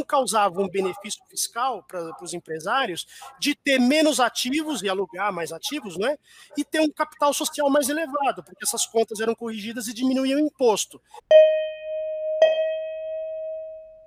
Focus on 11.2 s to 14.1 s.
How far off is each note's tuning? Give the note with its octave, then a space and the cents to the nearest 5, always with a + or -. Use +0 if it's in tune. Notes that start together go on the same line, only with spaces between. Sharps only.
D#5 +5
D#5 +35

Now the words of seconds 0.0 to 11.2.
causava um benefício fiscal para os empresários de ter menos ativos e alugar mais ativos, né? E ter um capital social mais elevado, porque essas contas eram corrigidas e diminuíam o imposto.